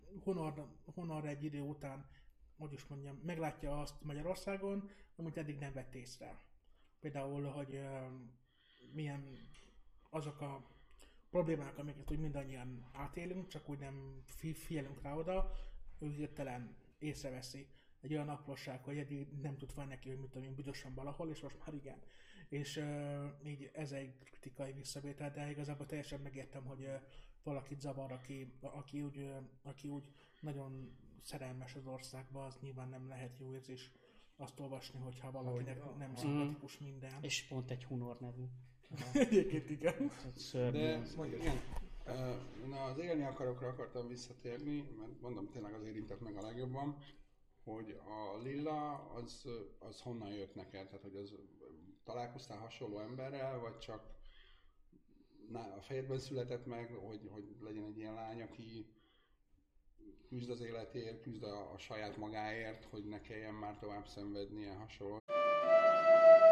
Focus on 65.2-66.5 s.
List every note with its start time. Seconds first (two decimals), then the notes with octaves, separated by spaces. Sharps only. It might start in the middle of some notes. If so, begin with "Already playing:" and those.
65.30 D5
65.65 E5